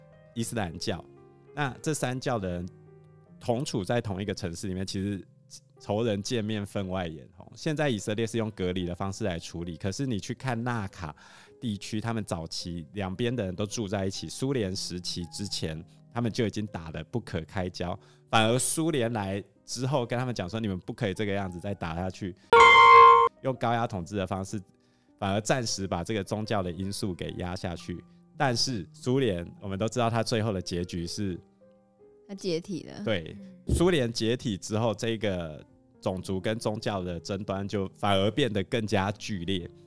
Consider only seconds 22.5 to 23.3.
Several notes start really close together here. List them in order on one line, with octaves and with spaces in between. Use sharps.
A#4 C#6 C6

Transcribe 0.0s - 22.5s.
伊斯兰教。那这三教的人同处在同一个城市里面，其实仇人见面分外眼红。现在以色列是用隔离的方式来处理，可是你去看纳卡地区，他们早期两边的人都住在一起。苏联时期之前，他们就已经打得不可开交，反而苏联来之后跟他们讲说，你们不可以这个样子再打下去，